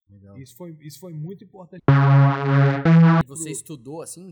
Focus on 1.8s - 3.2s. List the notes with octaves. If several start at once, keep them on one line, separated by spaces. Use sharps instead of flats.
C#3
E3